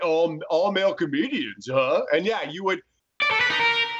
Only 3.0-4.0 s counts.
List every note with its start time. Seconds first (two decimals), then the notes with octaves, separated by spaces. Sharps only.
3.22 D5
3.31 A4
3.41 B4
3.50 D#4
3.60 A#4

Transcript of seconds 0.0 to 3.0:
all all male comedians, huh? And yeah, you would